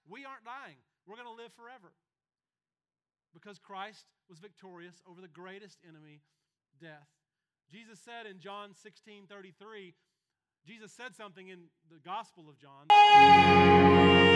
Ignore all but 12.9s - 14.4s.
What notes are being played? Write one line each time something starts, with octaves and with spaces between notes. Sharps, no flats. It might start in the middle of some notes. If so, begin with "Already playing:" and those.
Already playing: G#4
F#2 C#3 F3
A#4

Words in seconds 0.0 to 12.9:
we aren't dying. We're going to live forever. Because Christ was victorious over the greatest enemy death. Jesus said in John 16 33, Jesus said something in the Gospel of John.